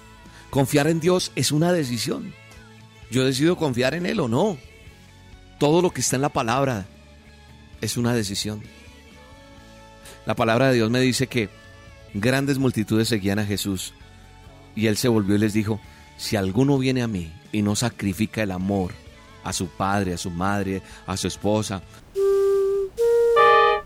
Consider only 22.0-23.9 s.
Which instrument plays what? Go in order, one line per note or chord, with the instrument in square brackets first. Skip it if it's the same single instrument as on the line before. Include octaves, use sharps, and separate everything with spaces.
[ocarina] G4
A#4
[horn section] G#4 D5 D#5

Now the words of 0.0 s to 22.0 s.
Confiar en Dios es una decisión. Yo decido confiar en Él o no. Todo lo que está en la palabra es una decisión. La palabra de Dios me dice que grandes multitudes seguían a Jesús y Él se volvió y les dijo, si alguno viene a mí y no sacrifica el amor a su padre, a su madre, a su esposa,